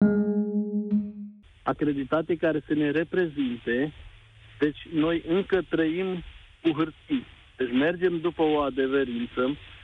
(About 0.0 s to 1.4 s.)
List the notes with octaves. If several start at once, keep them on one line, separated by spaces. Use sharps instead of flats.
G#3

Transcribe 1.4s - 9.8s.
acreditate care să ne reprezinte, deci noi încă trăim cu hârtii. Deci mergem după o adeverință,